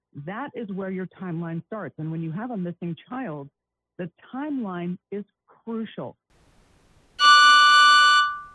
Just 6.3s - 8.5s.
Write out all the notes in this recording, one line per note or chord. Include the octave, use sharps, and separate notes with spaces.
D6 F#6